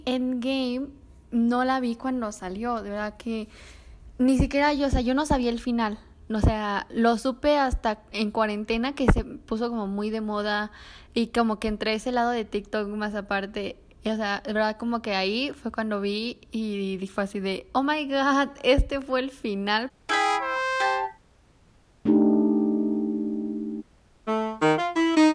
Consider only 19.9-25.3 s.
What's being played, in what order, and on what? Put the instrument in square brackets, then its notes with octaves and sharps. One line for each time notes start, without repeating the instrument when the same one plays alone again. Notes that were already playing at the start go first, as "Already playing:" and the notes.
[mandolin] E4 G5 B5 [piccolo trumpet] G#4
[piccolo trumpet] C5
[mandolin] G4 A5
[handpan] A3 D4 D#4 G4
[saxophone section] A3
D#3
F4
E4
D#4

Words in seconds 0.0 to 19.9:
Endgame no la vi cuando salió, de verdad que ni siquiera yo, o sea, yo no sabía el final. O sea, lo supe hasta en cuarentena que se puso como muy de moda y como que entré ese lado de TikTok más aparte o sea, de verdad como que ahí fue cuando vi y fue así de, oh my god, este fue el final,